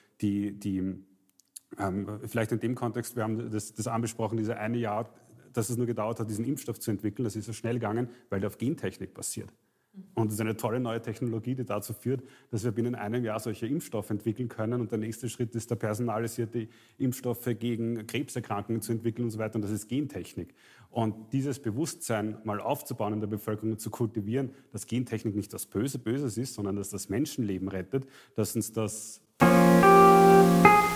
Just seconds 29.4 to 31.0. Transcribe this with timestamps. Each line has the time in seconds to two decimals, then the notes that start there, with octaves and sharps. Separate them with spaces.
29.42 F3 A#3 C#4
29.83 G4
30.65 G#4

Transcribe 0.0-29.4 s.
die, die ähm, vielleicht in dem Kontext, wir haben das, das anbesprochen, diese eine Jahr, dass es nur gedauert hat, diesen Impfstoff zu entwickeln, das ist so schnell gegangen, weil der auf Gentechnik basiert. Und das ist eine tolle neue Technologie, die dazu führt, dass wir binnen einem Jahr solche Impfstoffe entwickeln können. Und der nächste Schritt ist, der personalisierte Impfstoffe gegen Krebserkrankungen zu entwickeln und so weiter. Und das ist Gentechnik. Und dieses Bewusstsein mal aufzubauen in der Bevölkerung und zu kultivieren, dass Gentechnik nicht das Böse Böses ist, sondern dass das Menschenleben rettet, dass uns das